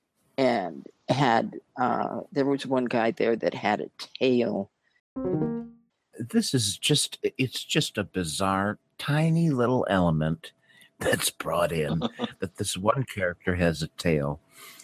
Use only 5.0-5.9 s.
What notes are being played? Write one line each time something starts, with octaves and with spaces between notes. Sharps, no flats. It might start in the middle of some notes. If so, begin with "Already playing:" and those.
C4
F#3
D#3
A#3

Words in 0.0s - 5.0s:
and had uh there was one guy there that had a tail.